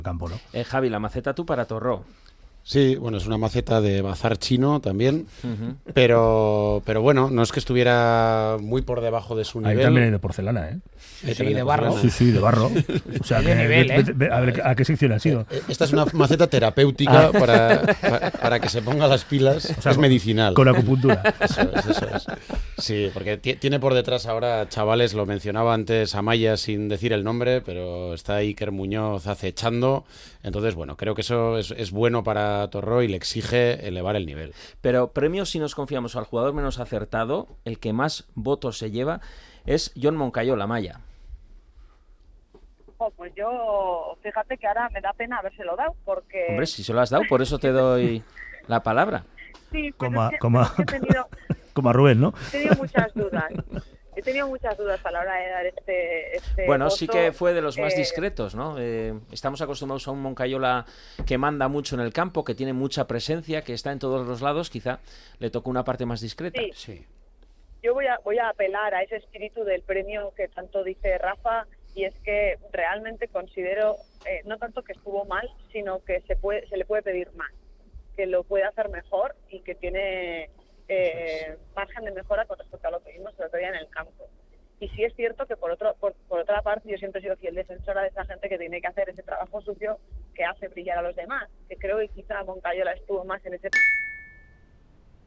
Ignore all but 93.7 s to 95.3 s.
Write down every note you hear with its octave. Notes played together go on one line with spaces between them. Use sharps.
A6 C#7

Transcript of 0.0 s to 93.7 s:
campo, ¿no? Eh, Javi, la maceta tú para Torró. Sí, bueno, es una maceta de bazar chino también, pero, pero bueno, no es que estuviera muy por debajo de su Ahí nivel. también hay de porcelana, ¿eh? Sí, también de barro. Sí, sí, de barro. O sea, que- nivel, ve- ¿eh? ve- ve- a ver, ¿a qué sección ha sido? Eh, Esta es una maceta terapéutica Ah. para, para, para que se ponga las pilas. O sea, es medicinal. con acupuntura. Eso es, eso es. Sí, porque ti- tiene por detrás ahora, chavales, lo mencionaba antes Amaya sin decir el nombre, pero está Iker Muñoz acechando. Entonces, bueno, creo que eso es, es bueno para Torró y le exige elevar el nivel. Pero premios si nos confiamos al jugador menos acertado, el que más votos se lleva es John Moncayola Maya. Jo, pues yo, fíjate que ahora me da pena habérselo dado, porque... Hombre, si se lo has dado, por eso te doy la palabra. Sí, pero Como a, es que- como a- he tenido, como a Rubén, ¿no? he tenido muchas dudas. He tenido muchas dudas a la hora de dar este, este Bueno, sí que fue de los más Eh, discretos, ¿no? Eh, estamos acostumbrados a un Moncayola que manda mucho en el campo, que tiene mucha presencia, que está en todos los lados. Quizá le tocó una parte más discreta. Sí. Yo voy a, voy a apelar a ese espíritu del premio que tanto dice Rafa y es que realmente considero eh, no tanto que estuvo mal, sino que se puede se le puede pedir más, que lo puede hacer mejor y que tiene eh, margen de mejora con respecto a lo que vimos el otro día en el campo. Y sí es cierto que por, otro, por, por otra parte yo siempre he sido fiel defensora de esa gente que tiene que hacer ese trabajo sucio que hace brillar a los demás, que creo que quizá Moncayola estuvo más en ese